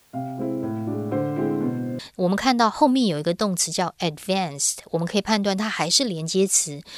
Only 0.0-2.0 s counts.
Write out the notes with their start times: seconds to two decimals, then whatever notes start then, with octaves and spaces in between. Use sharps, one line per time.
0.13 C3 F5
0.38 G#3 C4 E4
0.63 A2
0.87 G#3 D4
1.11 D3 C5
1.36 G#3 C4 E4
1.61 B2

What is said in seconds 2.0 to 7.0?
我们看到后面有一个动词叫 advanced，我们可以判断它还是连接词。